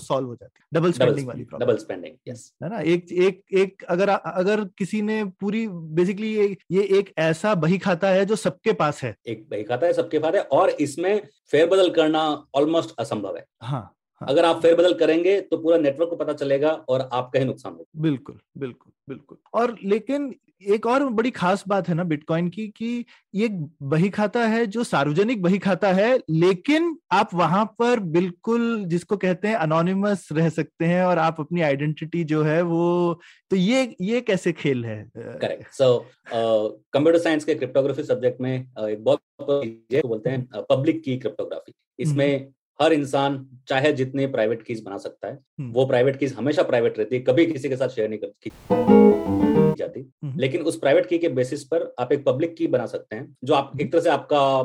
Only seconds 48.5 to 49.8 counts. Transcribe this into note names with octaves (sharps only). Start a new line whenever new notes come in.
A#2 D#4 B4 A5
G#3 C4 G#4 A#4 C#5
E4
G2
A3 C#4 D4
D#3 G3 G4 A#4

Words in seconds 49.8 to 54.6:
जाती हम्म। लेकिन उस प्राइवेट की के बेसिस पर आप एक पब्लिक की बना सकते हैं जो आप एक तरह से आपका